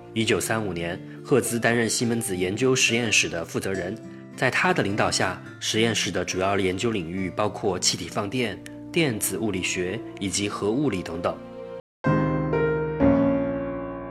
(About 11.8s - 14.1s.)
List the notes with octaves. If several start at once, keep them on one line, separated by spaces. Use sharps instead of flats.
C#2 C3 D#3 C5
A#4
A#1 A#2 F3 C#4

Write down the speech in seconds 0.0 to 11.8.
一九三五年，赫兹担任西门子研究实验室的负责人，在他的领导下，实验室的主要研究领域包括气体放电、电子物理学以及核物理等等。